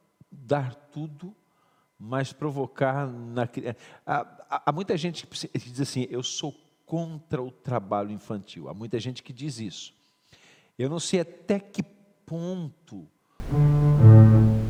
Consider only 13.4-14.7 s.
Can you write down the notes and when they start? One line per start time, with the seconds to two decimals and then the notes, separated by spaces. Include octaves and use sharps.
13.50 D3
13.99 A2